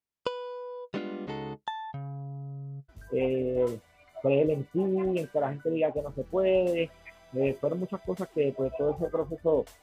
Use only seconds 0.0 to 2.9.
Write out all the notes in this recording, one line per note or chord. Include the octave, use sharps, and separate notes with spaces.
B4
G3 G#3 B3 D4 D#4 F4
C#2 C#3 G#3 D#4 F#4 A4
A5
C#3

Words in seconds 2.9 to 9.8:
eh, creer en ti, en que la gente diga que no se puede. Eh, fueron muchas cosas que pues todo ese proceso